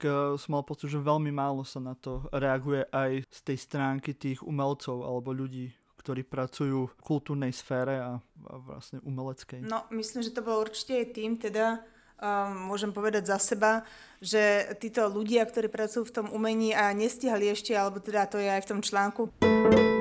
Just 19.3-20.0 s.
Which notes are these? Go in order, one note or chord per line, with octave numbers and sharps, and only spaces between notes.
A3 B4
A3
C5
B4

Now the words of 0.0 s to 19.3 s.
uh, som mal pocit, že veľmi málo sa na to reaguje aj z tej stránky tých umelcov alebo ľudí, ktorí pracujú v kultúrnej sfére a, a vlastne umeleckej. No, myslím, že to bolo určite aj tým, teda um, môžem povedať za seba, že títo ľudia, ktorí pracujú v tom umení a nestihali ešte, alebo teda to je aj v tom článku,